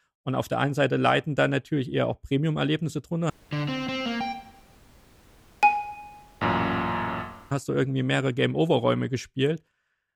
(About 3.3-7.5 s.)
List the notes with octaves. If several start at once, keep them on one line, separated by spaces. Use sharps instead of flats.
D3
C4
C4
A#3
G5
G#5
A1 F#2 A#2